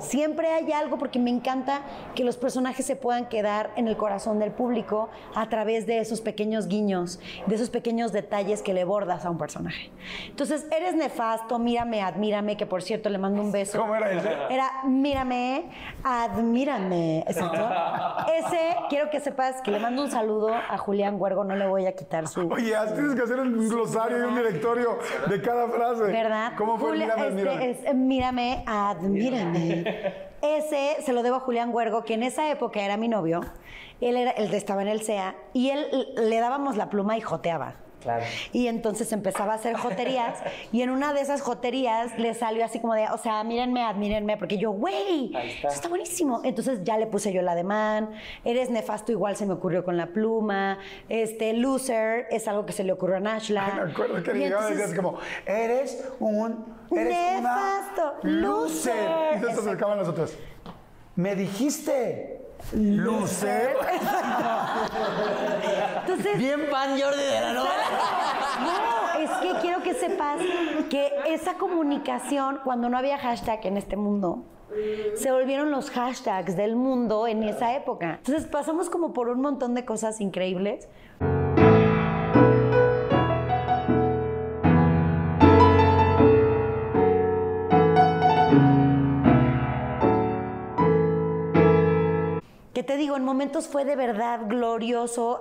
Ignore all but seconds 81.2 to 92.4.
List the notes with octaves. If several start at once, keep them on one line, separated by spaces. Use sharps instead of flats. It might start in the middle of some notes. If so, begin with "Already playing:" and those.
Already playing: F#1 E2 C#3 F#3 A3
A1 A2 E3 B3 E4
B1 B2 A3 C#4 E4 B4
B4
E2 B2 B3 E4 C#5
E5
F#5
F#5
E2 B2 A3 E4
F#1 E2 E3 B3
F#1 F#2 C#3 A3 E4 A5
B5
A5
A5
B1 A2 A3 C#4
F#2 F#3 A3
F#2 E3 A3 F#5
F#5
F#5
A5
F#5
E1 E2 C#3
C#2 B2 B3 E4
A2 F#3 C#4 E4 A5
F#2 E3 A3 B5
F#2 E3 A3 E4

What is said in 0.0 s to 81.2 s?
Siempre hay algo porque me encanta que los personajes se puedan quedar en el corazón del público a través de esos pequeños guiños, de esos pequeños detalles que le bordas a un personaje. Entonces, eres nefasto, mírame, admírame, que por cierto le mando un beso. ¿Cómo era ese? Era mírame, admírame. Exacto. Ese, quiero que sepas que le mando un saludo a Julián Huergo, no le voy a quitar su. Oye, tienes que hacer un glosario y un directorio de cada frase. ¿Verdad? ¿Cómo fue? Julia- Mírame, este, mírame. es, eh, mírame, admírame. Ese se lo debo a Julián Huergo, que en esa época era mi novio. Él, era, él estaba en el CEA y él le dábamos la pluma y joteaba. Claro. Y entonces empezaba a hacer joterías y en una de esas joterías le salió así como de, o sea, mírenme, admírenme, porque yo, güey, está. eso está buenísimo. Entonces ya le puse yo el ademán, eres nefasto, igual se me ocurrió con la pluma, este, loser es algo que se le ocurrió a Nashla. Ay, me acuerdo que le llegaba y decías como, eres un... Eres Nefasto, una loser. loser. Y entonces se acercaban las otras. Me dijiste, loser. Entonces, Bien pan Jordi de la novela. No, es que quiero que sepas que esa comunicación, cuando no había hashtag en este mundo, se volvieron los hashtags del mundo en esa época. Entonces pasamos como por un montón de cosas increíbles.